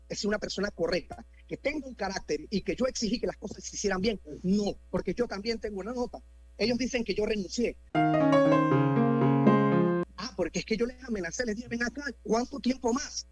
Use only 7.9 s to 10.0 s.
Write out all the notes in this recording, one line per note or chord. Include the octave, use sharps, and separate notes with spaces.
D#3 F5
D#5
C#4
C#5
D#3
C5
C#3
A#3
C#3
G#3 C5
F3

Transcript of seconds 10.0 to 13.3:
Ah, porque es que yo les amenacé, les dije, ven acá, ¿cuánto tiempo más?